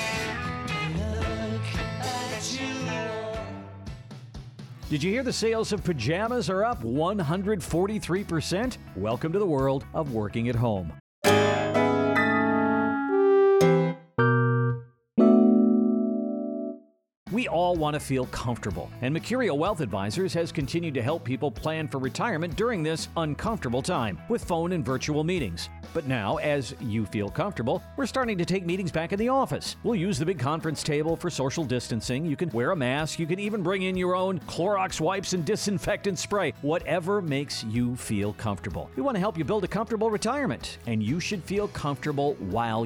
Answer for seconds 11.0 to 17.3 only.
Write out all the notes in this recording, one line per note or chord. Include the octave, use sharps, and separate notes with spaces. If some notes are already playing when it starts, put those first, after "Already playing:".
G#1 D#2 G#2 G#3 G#4 D5 D#5
B3 C#4 G#4 E5
A3 D#6 A6 B6
G4
E3 C4
B2 A#4 D6 F6 G6
A3 B3 D4 F#4 D5 E5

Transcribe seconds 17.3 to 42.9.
We all want to feel comfortable, and Mercurio Wealth Advisors has continued to help people plan for retirement during this uncomfortable time with phone and virtual meetings. But now, as you feel comfortable, we're starting to take meetings back in the office. We'll use the big conference table for social distancing. You can wear a mask. You can even bring in your own Clorox wipes and disinfectant spray. Whatever makes you feel comfortable. We want to help you build a comfortable retirement, and you should feel comfortable while